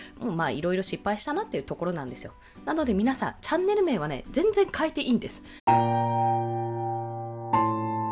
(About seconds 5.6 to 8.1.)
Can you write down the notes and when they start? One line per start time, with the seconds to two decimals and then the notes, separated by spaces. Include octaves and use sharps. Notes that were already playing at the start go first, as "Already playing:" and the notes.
5.67 A#2 G5 A#5
7.53 A2 A5 C6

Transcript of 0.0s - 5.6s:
もうまあいろいろ失敗したなっていうところなんですよ。なので皆さんチャンネル名はね全然変えていいんです。